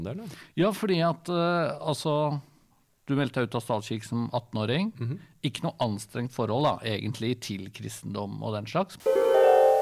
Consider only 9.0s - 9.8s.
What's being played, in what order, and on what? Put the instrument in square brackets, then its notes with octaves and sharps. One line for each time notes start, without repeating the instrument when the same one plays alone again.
[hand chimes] A4 C5
G4 A#4
A4 C5
D#5 G5
D5 F#5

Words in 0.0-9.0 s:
det? eller? Ja, fordi at uh, altså Du meldte deg ut av statskirken som 18-åring. Ikke noe anstrengt forhold da, egentlig til kristendom og den slags,